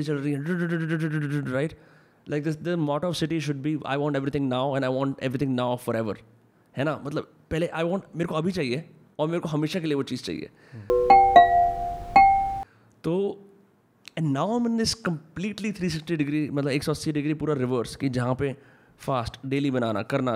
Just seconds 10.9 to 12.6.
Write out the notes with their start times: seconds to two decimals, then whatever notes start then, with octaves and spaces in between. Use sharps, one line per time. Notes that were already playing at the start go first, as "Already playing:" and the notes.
Already playing: F#4 B4
11.10 G5
11.36 F5
12.16 G5